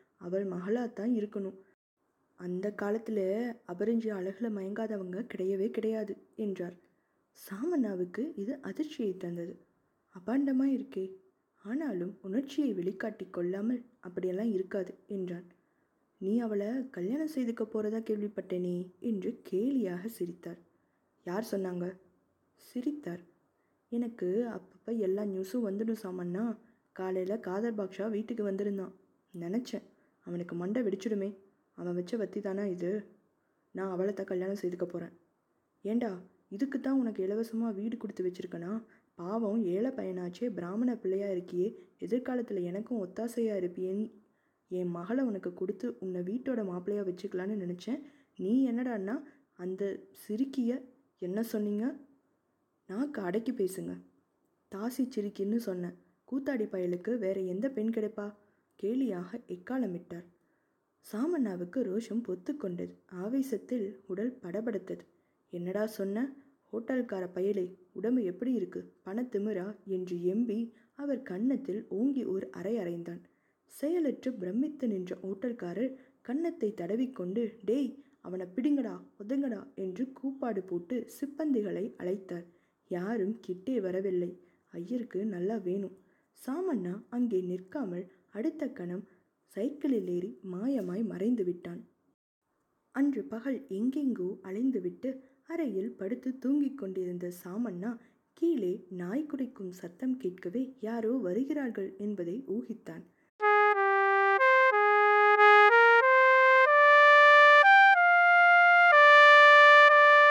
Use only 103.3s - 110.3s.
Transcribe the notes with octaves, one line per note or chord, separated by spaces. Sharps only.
G#4
G4
C5
G#4
G#4
A#4
C5
D5
G5
F5
D5
D5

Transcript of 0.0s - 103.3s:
அவள் மகளாக தான் இருக்கணும். அந்த காலத்தில் அபரஞ்சி அழகில் மயங்காதவங்க கிடையவே கிடையாது என்றார். சாமண்ணாவுக்கு இது அதிர்ச்சியை தந்தது. அபாண்டமாக இருக்கே. ஆனாலும் உணர்ச்சியை வெளிக்காட்டி கொள்ளாமல் அப்படியெல்லாம் இருக்காது என்றான். நீ அவளை கல்யாணம் செய்துக்க போகிறதா கேள்விப்பட்டேனே என்று கேலியாக சிரித்தார். யார் சொன்னாங்க? சிரித்தார். எனக்கு அப்பப்போ எல்லா நியூஸும் வந்துடும் சாமண்ணா. காலையில் காதர் பாக்ஷா வீட்டுக்கு வந்திருந்தான். நினச்சேன் அவனுக்கு மண்டை வெடிச்சிடுமே. அவன் வச்ச வத்தி தானே இது? நான் அவளை தான் கல்யாணம் செய்துக்க போகிறேன் ஏண்டா இதுக்கு தான் உனக்கு இலவசமாக வீடு கொடுத்து வச்சுருக்கனா? பாவம் ஏழை பையனாச்சே பிராமண பிள்ளையாக இருக்கியே. எதிர்காலத்தில் எனக்கும் ஒத்தாசையாக இருப்பியேன்னு என் மகளை உனக்கு கொடுத்து உன்னை வீட்டோட மாப்பிள்ளையாக வச்சுக்கலான்னு நினச்சேன். நீ என்னடான்னா அந்த சிரிக்கிய என்ன சொன்னீங்க? நாக்கு அடக்கி பேசுங்க. தாசி சிரிக்கின்னு சொன்னேன். கூத்தாடி பயலுக்கு வேற எந்த பெண் கிடைப்பா? கேலியாக எக்காலமிட்டார். சாமண்ணாவுக்கு ரோஷம் பொத்துக்கொண்டது ஆவேசத்தில் உடல் படபடத்தது. என்னடா சொன்ன? ஹோட்டல்கார பயலே உடம்பு எப்படி இருக்கு? பணத்திமிரா என்று எம்பி அவர் கன்னத்தில் ஓங்கி ஒரு அறை அறைந்தான். செயலற்று பிரமித்து நின்ற ஓட்டல்காரர் கன்னத்தை தடவிக்கொண்டு டேய் அவனை பிடுங்கடா ஒதுங்கடா என்று கூப்பாடு போட்டு சிப்பந்திகளை அழைத்தார். யாரும் கிட்டே வரவில்லை. ஐயருக்கு நல்லா வேணும். சாமண்ணா அங்கே நிற்காமல் அடுத்த கணம் சைக்கிளில் ஏறி மாயமாய் மறைந்து விட்டான். அன்று பகல் எங்கெங்கோ அலைந்துவிட்டு அறையில் படுத்து தூங்கிக் கொண்டிருந்த சாமண்ணா கீழே நாய் குறைக்கும் சத்தம் கேட்கவே யாரோ வருகிறார்கள் என்பதை ஊகித்தான்.